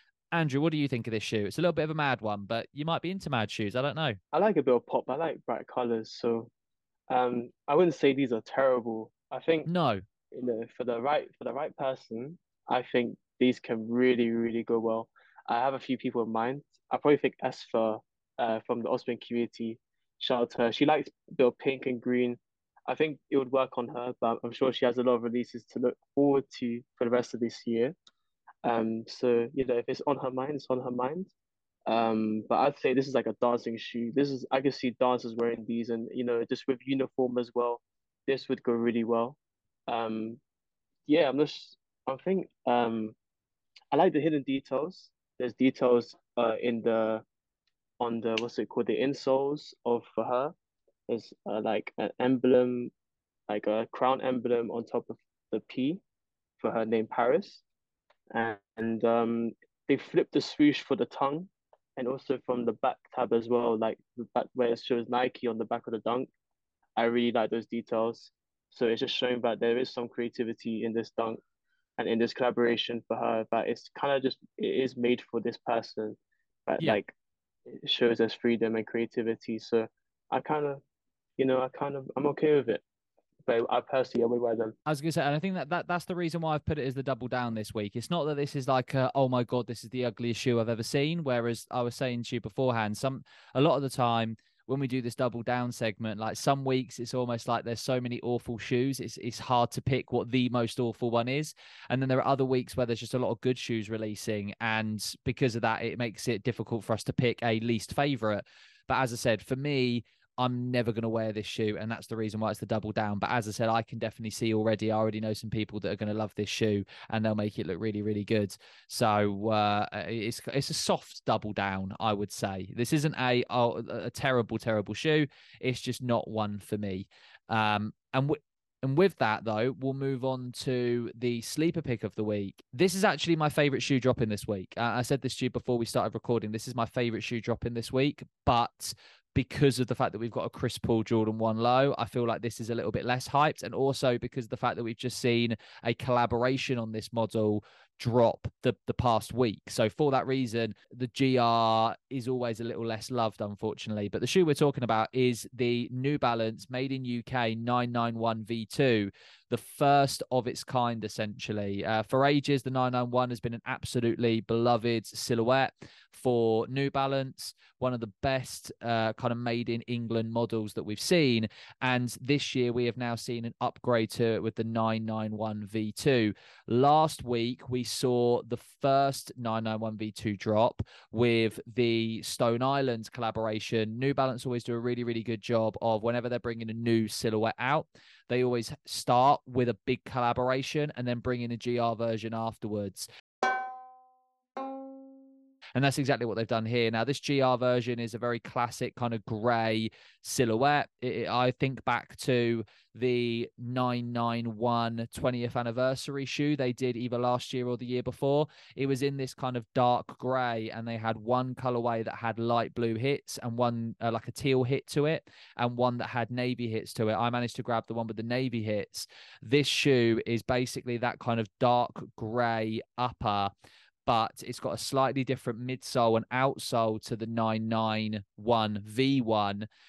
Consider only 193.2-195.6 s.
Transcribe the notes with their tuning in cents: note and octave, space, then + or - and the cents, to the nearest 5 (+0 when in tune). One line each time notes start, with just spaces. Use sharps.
C4 -40
C4 +45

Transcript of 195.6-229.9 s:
And that's exactly what they've done here. Now, this GR version is a very classic kind of grey silhouette. It, I think back to the 991 20th anniversary shoe they did either last year or the year before. It was in this kind of dark grey, and they had one colorway that had light blue hits and one uh, like a teal hit to it, and one that had navy hits to it. I managed to grab the one with the navy hits. This shoe is basically that kind of dark grey upper but it's got a slightly different midsole and outsole to the 991 V1